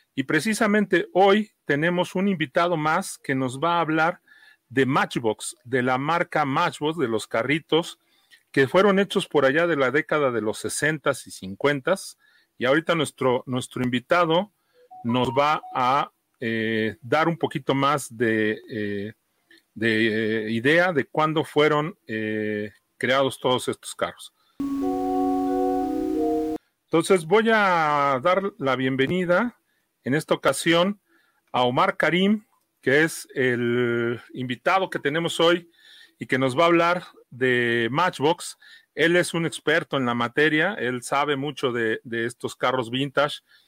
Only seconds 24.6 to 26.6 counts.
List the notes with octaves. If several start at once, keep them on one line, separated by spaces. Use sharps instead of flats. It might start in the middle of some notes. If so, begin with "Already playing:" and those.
Already playing: C#4
F#4 B4 F#5
C#4
F#4 B4 F#5
D#4
A#4 F5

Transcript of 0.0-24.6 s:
Y precisamente hoy tenemos un invitado más que nos va a hablar de Matchbox, de la marca Matchbox, de los carritos que fueron hechos por allá de la década de los 60 y 50 y ahorita nuestro, nuestro invitado nos va a eh, dar un poquito más de, eh, de eh, idea de cuándo fueron creados todos estos carros.